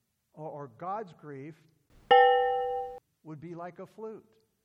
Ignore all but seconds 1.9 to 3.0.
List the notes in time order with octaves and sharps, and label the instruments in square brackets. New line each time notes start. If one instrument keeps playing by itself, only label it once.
[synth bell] B4 G5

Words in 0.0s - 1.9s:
or, or God's grief,